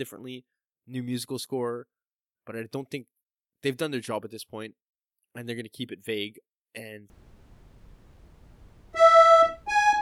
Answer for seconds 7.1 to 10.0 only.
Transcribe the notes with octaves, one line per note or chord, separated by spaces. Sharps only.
E5
G#5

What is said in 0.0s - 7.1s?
differently. New musical score, but I don't think they've done their job at this point, and they're going to keep it vague. And